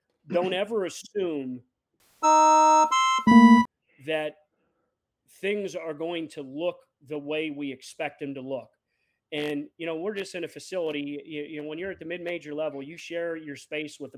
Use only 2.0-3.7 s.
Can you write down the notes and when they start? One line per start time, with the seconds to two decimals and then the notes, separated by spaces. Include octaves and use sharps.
2.23 D#4 E6
2.91 C6 E6
3.27 A3 A#3 B5